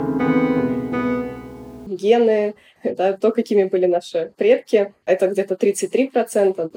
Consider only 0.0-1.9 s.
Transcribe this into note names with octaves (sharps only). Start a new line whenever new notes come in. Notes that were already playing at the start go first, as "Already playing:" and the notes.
Already playing: D#2 C#3 E3 A3 C4
D#2 C#3 E3 A3 B3 C4
C2 B2 G#3
C2 B2 G#3 B3